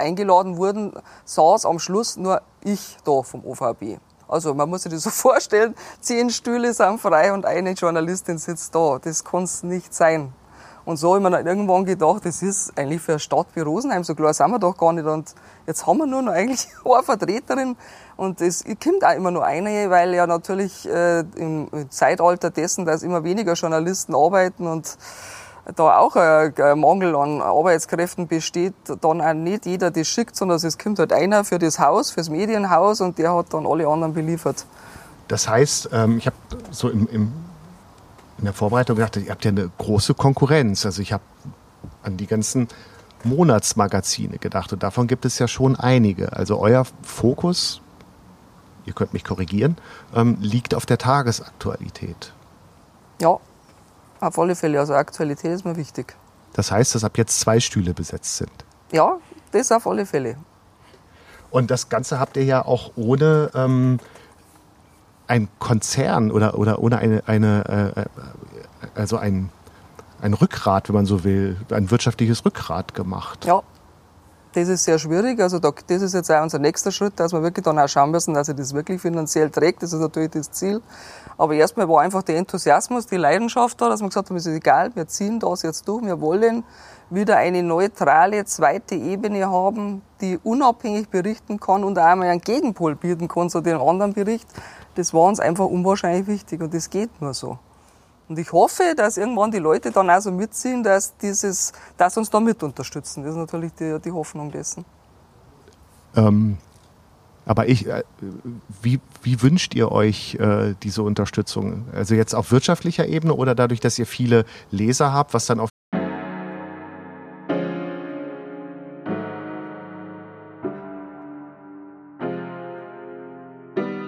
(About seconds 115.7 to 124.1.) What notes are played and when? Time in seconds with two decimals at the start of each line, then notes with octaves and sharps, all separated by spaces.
115.93 F#2 D#3 F#3 A3 C4
117.49 D3 F3 G#3 C#4
119.06 G#2 D#3 F#3 A3
120.63 D2 D3 G3
122.19 C3 F3 G#3 C4 F4
123.76 D#3 G3 B3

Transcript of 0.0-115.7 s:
eingeladen wurden, saß am Schluss nur ich da vom OVB. Also man muss sich das so vorstellen, zehn Stühle sind frei und eine Journalistin sitzt da. Das kann es nicht sein. Und so habe ich mir dann irgendwann gedacht, das ist eigentlich für eine Stadt wie Rosenheim, so klar sind wir doch gar nicht. Und jetzt haben wir nur noch eigentlich eine Vertreterin. Und es kommt auch immer nur eine, weil ja natürlich äh, im Zeitalter dessen, dass immer weniger Journalisten arbeiten und da auch ein Mangel an Arbeitskräften besteht, dann auch nicht jeder das schickt, sondern es kommt halt einer für das Haus, fürs Medienhaus und der hat dann alle anderen beliefert. Das heißt, ähm, ich habe so im, im in der Vorbereitung gedacht, ihr habt ja eine große Konkurrenz. Also ich habe an die ganzen Monatsmagazine gedacht und davon gibt es ja schon einige. Also euer Fokus, ihr könnt mich korrigieren, ähm, liegt auf der Tagesaktualität. Ja, auf alle Fälle. Also Aktualität ist mir wichtig. Das heißt, dass ab jetzt zwei Stühle besetzt sind. Ja, das auf alle Fälle. Und das Ganze habt ihr ja auch ohne ähm, ein Konzern oder, oder ohne eine, eine äh, also ein, ein Rückgrat, wenn man so will, ein wirtschaftliches Rückgrat gemacht. Ja, das ist sehr schwierig. Also da, das ist jetzt auch unser nächster Schritt, dass wir wirklich dann auch schauen müssen, dass sich das wirklich finanziell trägt. Das ist natürlich das Ziel. Aber erstmal war einfach der Enthusiasmus, die Leidenschaft da, dass wir gesagt haben, es ist egal, wir ziehen das jetzt durch, wir wollen wieder eine neutrale zweite Ebene haben, die unabhängig berichten kann und auch einmal einen Gegenpol bieten kann zu dem anderen Bericht, das war uns einfach unwahrscheinlich wichtig und das geht nur so. Und ich hoffe, dass irgendwann die Leute dann auch so mitziehen, dass, dieses, dass uns da mit unterstützen. Das ist natürlich die, die Hoffnung dessen. Ähm, aber ich, äh, wie, wie wünscht ihr euch äh, diese Unterstützung? Also jetzt auf wirtschaftlicher Ebene oder dadurch, dass ihr viele Leser habt, was dann auch